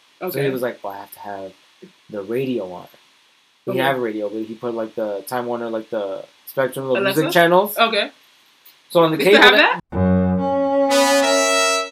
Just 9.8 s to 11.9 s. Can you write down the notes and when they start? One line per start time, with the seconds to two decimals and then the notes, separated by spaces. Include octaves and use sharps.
9.92 F#2
10.40 C#4
10.88 B3
11.21 A#4 E5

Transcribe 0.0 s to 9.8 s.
Okay. So he was like, "Well, I have to have the radio on." We Okay. have a radio, but he put like the Time Warner, like the Spectrum, the Alexa? music channels. okay. So on the They cable, still have that?